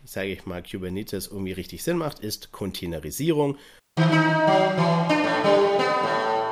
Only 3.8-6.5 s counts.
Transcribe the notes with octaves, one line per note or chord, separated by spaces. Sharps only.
D#3
D#4
F#3
E3
D4
A2
G3
B3
A2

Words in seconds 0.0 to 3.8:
sage ich mal, Kubernetes irgendwie richtig Sinn macht, ist Containerisierung,